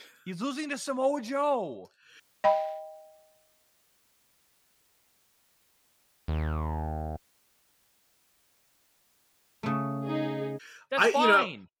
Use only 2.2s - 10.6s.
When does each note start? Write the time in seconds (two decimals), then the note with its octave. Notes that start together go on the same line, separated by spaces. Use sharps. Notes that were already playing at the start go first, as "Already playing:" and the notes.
2.44 D#5 G5 B5
6.28 D#2
9.63 C#3 A3
10.05 D#4 G#4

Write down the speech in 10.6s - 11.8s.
That's I- you know, fine.